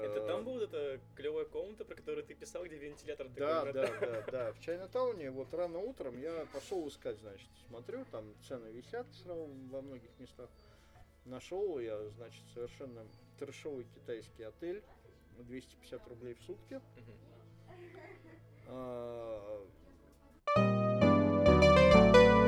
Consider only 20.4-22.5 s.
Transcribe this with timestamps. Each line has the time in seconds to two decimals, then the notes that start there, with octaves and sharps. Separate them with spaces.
20.47 D5
20.56 A#2 G3 C4 D#5
21.01 G2 E3 G#3 B3 D4 D5
21.46 D#2 D3 F#3 B3 D5
21.62 D5
21.76 C5
21.91 A1 A2 F#3 A3 C4 D5
22.14 B4